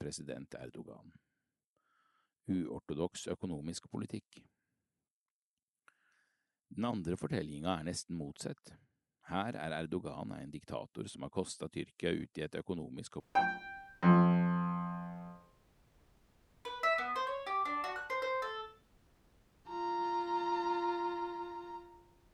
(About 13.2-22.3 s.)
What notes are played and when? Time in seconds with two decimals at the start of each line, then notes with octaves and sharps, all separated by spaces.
13.35 G5
14.03 F2
16.65 B4
16.83 E5
16.98 B3
17.16 C5
17.27 C#5
17.47 G4
17.65 D4
17.84 F#4
17.96 F#6
18.10 C5
18.22 C5
18.42 A4
19.69 F4 A#5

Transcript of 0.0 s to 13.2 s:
president Erdogan. Uortodoks økonomisk politikk. Den andre fortellinga er nesten motsatt. Her er Erdogan en diktator som har kosta Tyrkia ut i et økonomisk